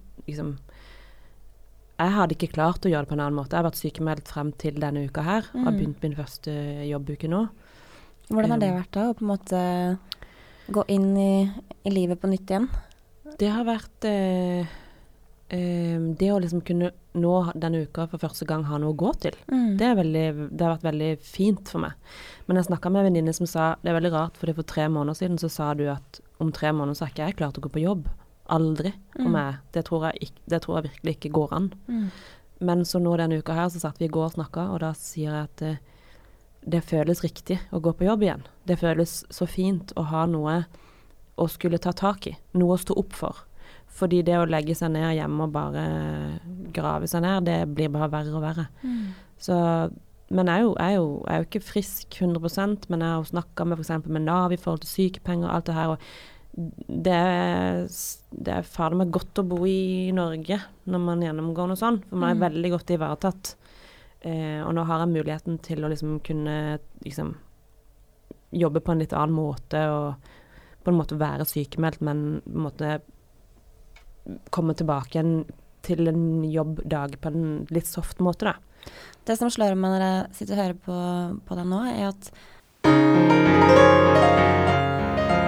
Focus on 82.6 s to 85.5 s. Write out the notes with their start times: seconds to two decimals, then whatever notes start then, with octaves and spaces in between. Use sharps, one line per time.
82.84 C#3 D#4
83.14 F3
83.30 A#4
83.45 F#2
83.54 G#4
83.61 A#4
83.69 C5
83.76 F#2 C#5
84.06 C#3
84.15 D#5
84.22 F5
84.37 F#2
84.67 C#3 F5
84.99 C#2
85.17 D#5
85.29 F3 F5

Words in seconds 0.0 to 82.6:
liksom Jeg hadde ikke klart å gjøre det på en annen måte. Jeg har vært sykemeldt frem til denne uka her. og Har Mm. begynt min første jobbuke nå. Hvordan har det Um, vært da, å på en måte gå inn i, i livet på nytt igjen? Det har vært eh, eh, Det å liksom kunne nå denne uka for første gang ha noe å gå til. Mm. Det, er veldig, det har vært veldig fint for meg. Men jeg snakka med en venninne som sa det er veldig rart, for for tre måneder siden så sa du at om tre måneder så er ikke jeg klar til å gå på jobb. Aldri. Mm. Om jeg, det, tror jeg det tror jeg virkelig ikke går an. Mm. Men så nå denne uka her så satt vi i går og snakka, og da sier jeg at det, det føles riktig å gå på jobb igjen. Det føles så fint å ha noe å skulle ta tak i, noe å stå opp for. Fordi det å legge seg ned hjemme og bare grave seg ned, det blir bare verre og verre. Mm. Så, men jeg er, jo, jeg, er jo, jeg er jo ikke frisk 100% men jeg har snakka med f.eks. med Nav i forhold til sykepenger og alt det her. og det er, det er fader meg godt å bo i Norge når man gjennomgår noe sånn, for man er Mm. veldig godt ivaretatt. Eh, og nå har jeg muligheten til å liksom kunne liksom jobbe på en litt annen måte og på en måte være sykemeldt, men på en måte komme tilbake igjen til en jobbdag på en litt soft måte, da. Det som slår meg når jeg sitter og hører på, på deg nå, er at